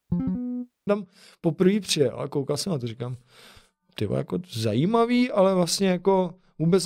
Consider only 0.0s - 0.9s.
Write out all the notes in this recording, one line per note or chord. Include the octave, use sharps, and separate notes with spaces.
F3
C4
F#3
B3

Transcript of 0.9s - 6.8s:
tam poprvé přijel a koukal jsem na to, říkám, ty jako zajímavý, ale vlastně jako vůbec